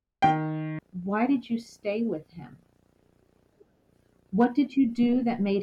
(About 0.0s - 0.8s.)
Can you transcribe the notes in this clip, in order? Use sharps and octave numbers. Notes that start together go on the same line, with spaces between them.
D#3 G5